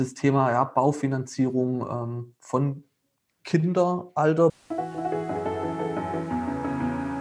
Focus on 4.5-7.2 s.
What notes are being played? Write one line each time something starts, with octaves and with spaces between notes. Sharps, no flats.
E4
E3 F#4
E3 E4
F#4
E3 G#4
F#2
G#4
F#2 A4
E3
E3 A4
F#2
E3
E2
C#3
C#3
E2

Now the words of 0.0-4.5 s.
das Thema ja, Baufinanzierung ähm, von Kinderalter